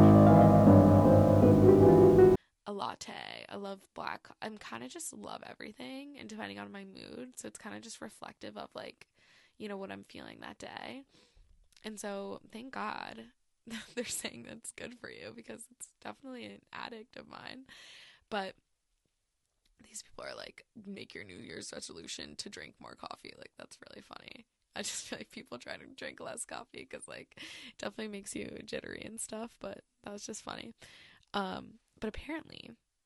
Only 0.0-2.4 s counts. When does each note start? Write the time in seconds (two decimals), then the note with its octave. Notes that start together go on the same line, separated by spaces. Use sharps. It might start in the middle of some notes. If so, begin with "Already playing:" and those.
Already playing: G#1
0.15 D5
0.27 E3 F5
0.33 E5
0.41 D#5
0.67 G2 C#5
1.04 G#1 C5
1.42 G#1 B4
1.62 F#4
1.68 G4
1.81 E3
1.89 F4
1.94 F#4
2.19 F#4